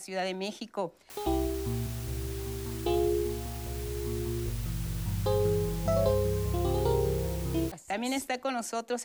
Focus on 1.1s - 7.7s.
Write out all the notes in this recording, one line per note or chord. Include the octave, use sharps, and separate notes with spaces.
G#4
C2 E4 G4
C2
A#2
A#2
C2
C2
A#2
A#2
C2 F4 G#4
C2
A#2
A#2
C2
C2
A#2
A#2
G1
E3
G1
G2
G1 G#4 C5
E3
G1
G2 E5
C#5
C2 G#4 C5
E3
C2
F4
C3 G4
G#4
C2 G4 A#4
E3
C2
C3
E4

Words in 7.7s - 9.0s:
También está con nosotros